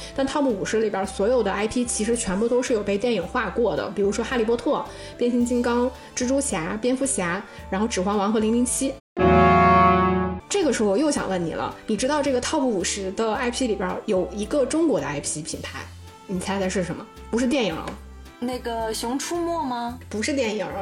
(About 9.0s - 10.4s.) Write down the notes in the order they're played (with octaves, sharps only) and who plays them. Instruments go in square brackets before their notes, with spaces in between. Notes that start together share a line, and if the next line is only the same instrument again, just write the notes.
[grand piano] E2 A2 E3 [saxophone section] F#3 [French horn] F4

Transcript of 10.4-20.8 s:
这个时候我又想问你了，你知道这个 Top 五十的 IP 里边有一个中国的 IP 品牌，你猜猜是什么？不是电影，那个熊出没吗？不是电影，